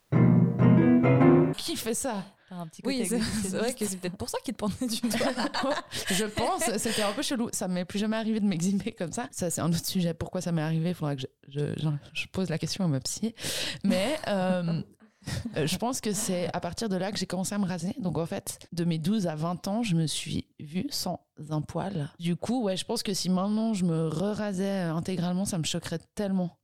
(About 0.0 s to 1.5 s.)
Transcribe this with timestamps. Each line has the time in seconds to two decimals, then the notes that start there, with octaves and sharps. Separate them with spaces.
0.12 B2 D3 D#3 F3 G3 A#3
0.59 B2 F3 G#3 A#3
0.77 B3 E4
1.03 C3 C4 C#4 B4 F5
1.20 D#3 C4 D4 F4 F#4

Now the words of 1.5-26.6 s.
Qui fait ça? Un petit Oui, côté c'est exhibitionniste. c'est vrai que c'est peut-être pour ça qu'il te pendait du doigt. Je pense, c'était un peu chelou. Ça m'est plus jamais arrivé de m'exhiber comme ça. Ça, c'est un autre sujet. Pourquoi ça m'est arrivé? Il faudra que je, je- je- je pose la question à ma psy. Mais euh, je pense que c'est à partir de là que j'ai commencé à me raser. Donc en fait, de mes 12 à 20 ans, je me suis vue sans un poil. Du coup, ouais, je pense que si maintenant je me re-rasais euh, intégralement, ça me choquerait tellement.